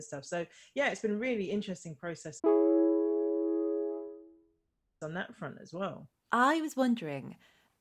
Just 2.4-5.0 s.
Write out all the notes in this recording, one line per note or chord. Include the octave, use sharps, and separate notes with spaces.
E4 G#4 C#5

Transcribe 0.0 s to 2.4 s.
stuff so yeah it's been a really interesting process